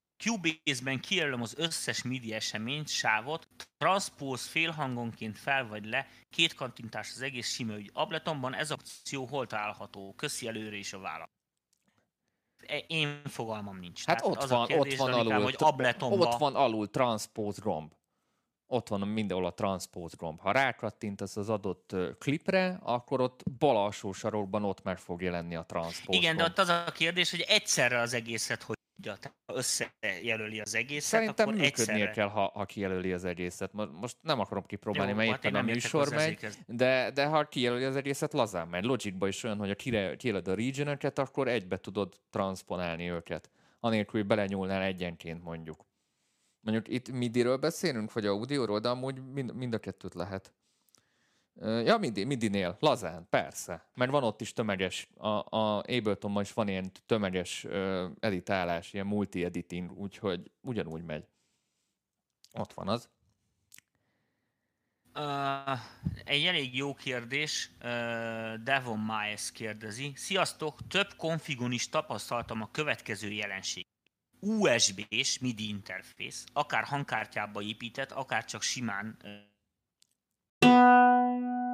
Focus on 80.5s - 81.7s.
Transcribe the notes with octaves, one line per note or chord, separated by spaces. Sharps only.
B3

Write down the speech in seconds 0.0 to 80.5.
Cubase-ben kijelölöm az összes MIDI eseményt, sávot, transpose félhangonként fel vagy le, két kattintás az egész sima ügy. Abletonban ez a opció hol található? Köszi előre is a válasz. E, én fogalmam nincs. Hát Tehát ott, van, kérdés, ott van alul, hogy Abletonba... ott van alul transpose gomb. Ott van mindenhol a transpose gomb. Ha rákattintasz az adott klipre, akkor ott bal alsó sarokban ott meg fog jelenni a transpose Igen, gomb. de ott az a kérdés, hogy egyszerre az egészet hogy összejelöli az egészet, Szerintem akkor működnie egyszerre... kell, ha, ha kijelöli az egészet. Most nem akarom kipróbálni, mert hát éppen a műsor megy, de, de ha kijelöli az egészet, lazán megy. Logicba is olyan, hogy ha kijelöd a region akkor egybe tudod transponálni őket. Anélkül, hogy belenyúlnál egyenként mondjuk. Mondjuk itt MIDI-ről beszélünk, vagy audióról, de amúgy mind, mind a kettőt lehet. Ja, MIDI, MIDI-nél, lazán, persze. Mert van ott is tömeges, a, a Abletonban is van ilyen tömeges uh, editálás, ilyen multi-editing, úgyhogy ugyanúgy megy. Ott van az. Uh, egy elég jó kérdés, uh, Devon Miles kérdezi. Sziasztok, több konfigon is tapasztaltam a következő jelenség. USB-s MIDI interfész, akár hangkártyába épített, akár csak simán uh,